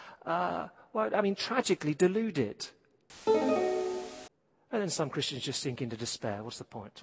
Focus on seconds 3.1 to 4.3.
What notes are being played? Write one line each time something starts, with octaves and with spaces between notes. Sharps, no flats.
A4
D#4
C4
D#5
F#4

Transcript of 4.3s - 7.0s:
And then some Christians just sink into despair. What's the point?